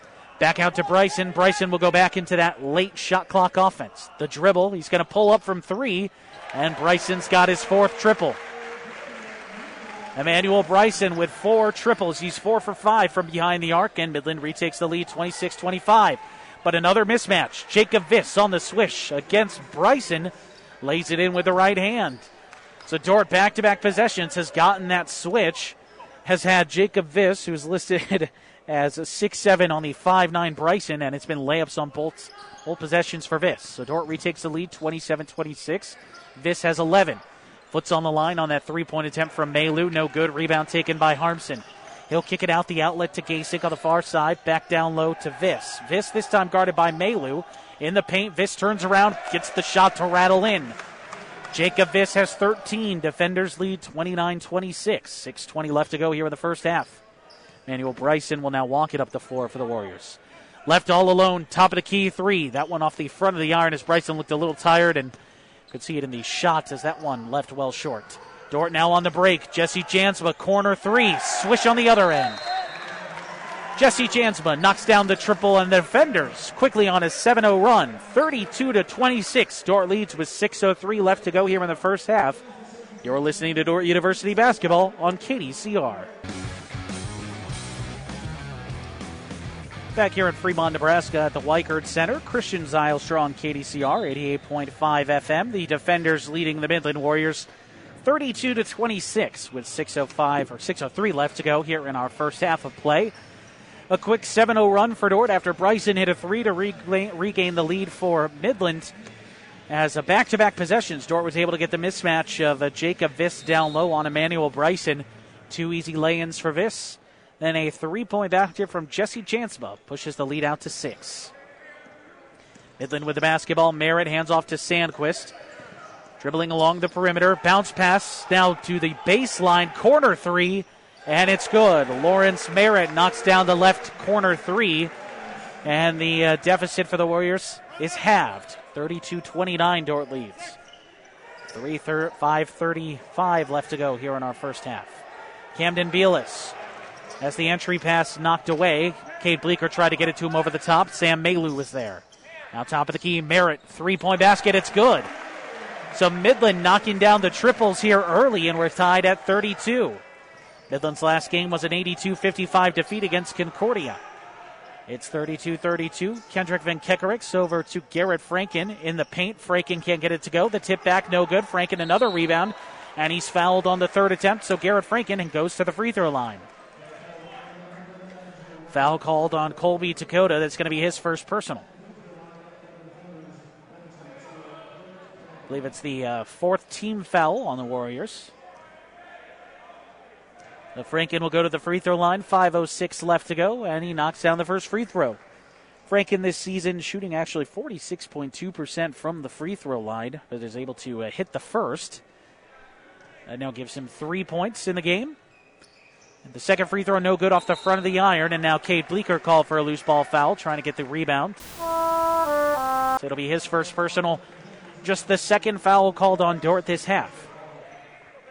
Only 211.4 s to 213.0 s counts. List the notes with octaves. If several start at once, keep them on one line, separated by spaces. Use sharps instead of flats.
E4
D4
C4